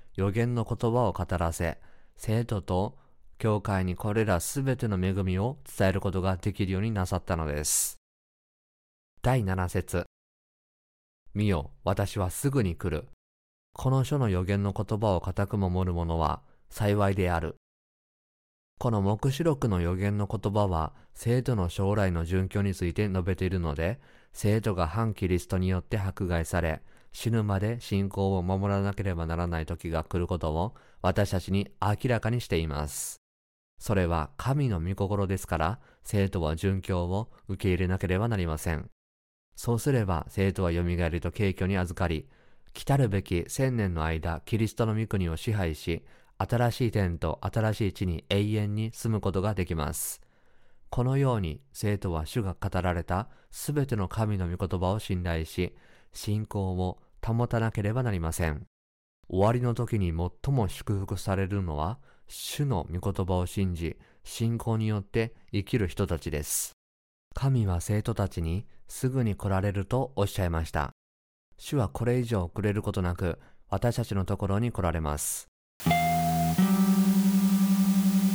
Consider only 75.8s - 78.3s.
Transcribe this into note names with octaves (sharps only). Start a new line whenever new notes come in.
E2 F5
F#3 G3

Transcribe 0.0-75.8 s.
予言の言葉を語らせ、生徒と教会にこれらすべての恵みを伝えることができるようになさったのです。第7節 見よ、私はすぐに来る。この書の予言の言葉を固く守る者は幸いである。この目視録の予言の言葉は、生徒の将来の殉教について述べているので、生徒が反キリストによって迫害され、死ぬまで信仰を守らなければならない時が来ることを私たちに明らかにしています。それは神の御心ですから、生徒は殉教を受け入れなければなりません。そうすれば生徒は蘇りと敬虚に預かり、来たるべき千年の間、キリストの御国を支配し、新しい天と新しい地に永遠に住むことができます。このように生徒は主が語られたすべての神の御言葉を信頼し、信仰を保たなければなりません。終わりの時に最も祝福されるのは、主の御言葉を信じ、信仰によって生きる人たちです。神は生徒たちにすぐに来られるとおっしゃいました。主はこれ以上遅れることなく、私たちのところに来られます。